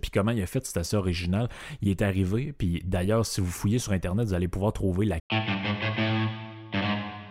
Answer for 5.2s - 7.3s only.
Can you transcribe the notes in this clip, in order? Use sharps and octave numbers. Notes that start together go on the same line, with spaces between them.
A2
G2
G#2
A2
A2
G2
G#2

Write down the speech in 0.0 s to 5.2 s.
Puis comment il a fait, c'est assez original. Il est arrivé, puis d'ailleurs si vous fouillez sur internet, vous allez pouvoir trouver la